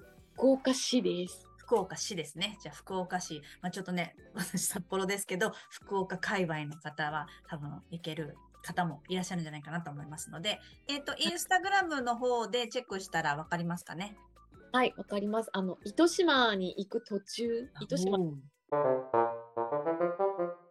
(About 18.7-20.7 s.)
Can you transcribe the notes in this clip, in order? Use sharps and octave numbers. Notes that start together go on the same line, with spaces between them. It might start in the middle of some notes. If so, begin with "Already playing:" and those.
D3
C3
A#2
A#2
D3
E3
F3
G3
F3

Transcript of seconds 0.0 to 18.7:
福岡市です。福岡市ですね。じゃあ、福岡市。まあ、ちょっとね、 私札幌ですけど、福岡界隈の方は多分行ける方もいらっしゃるんじゃないかなと思いますので、えっ、と、インスタグラムの方でチェックしたらわかりますかね？はい、わかります。あの、糸島に行く途中、糸島、うん